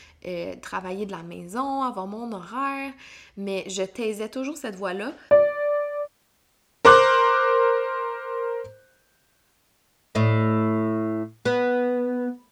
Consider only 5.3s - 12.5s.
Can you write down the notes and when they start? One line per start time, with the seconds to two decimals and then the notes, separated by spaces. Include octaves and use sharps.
5.31 D5
6.85 A#4 C5 D6 F#6
10.15 A2 D#5
11.45 B3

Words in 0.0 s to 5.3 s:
euh, travailler de la maison, avoir mon horaire, mais je taisais toujours cette voix-là